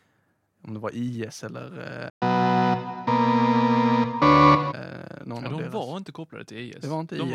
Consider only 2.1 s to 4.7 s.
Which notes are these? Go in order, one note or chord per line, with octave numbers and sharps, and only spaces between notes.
B2 F#3
B2 A#3
D2 D4 B4 C#5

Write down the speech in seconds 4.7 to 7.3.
eh, någon Ja, av de deras... var inte kopplade till IS. Det var inte de IS.